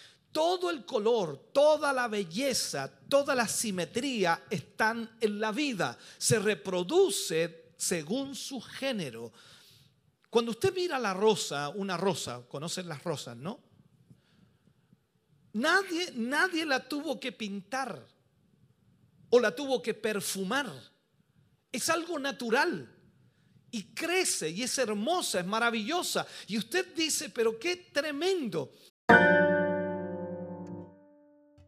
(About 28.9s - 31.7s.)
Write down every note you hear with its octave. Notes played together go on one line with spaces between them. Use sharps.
G2 F3 F#3 A#3 D4 F#6 G6 A6